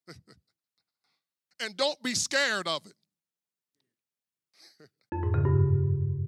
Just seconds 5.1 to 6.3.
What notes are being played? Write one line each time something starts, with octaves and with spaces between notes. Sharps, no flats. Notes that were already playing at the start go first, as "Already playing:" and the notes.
F2
G#2
C#3
G2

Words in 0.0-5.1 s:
and don't be scared of it.